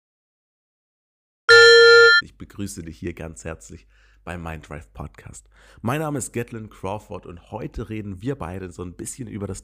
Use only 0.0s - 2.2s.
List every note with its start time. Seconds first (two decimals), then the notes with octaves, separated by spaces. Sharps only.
1.49 A#4 F6 A6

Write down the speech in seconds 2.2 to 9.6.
ich begrüße dich hier ganz herzlich beim Minddrive Podcast. Mein Name ist Gatlin Crawford und heute reden wir beide so ein bisschen über das